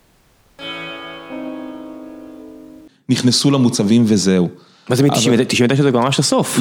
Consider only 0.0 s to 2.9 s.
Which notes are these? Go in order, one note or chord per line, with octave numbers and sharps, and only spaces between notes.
E2 A2 C#4
C4 D#4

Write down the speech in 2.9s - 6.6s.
נכנסו למוצבים וזהו. מה זה מ-99 זה כבר ממש הסוף.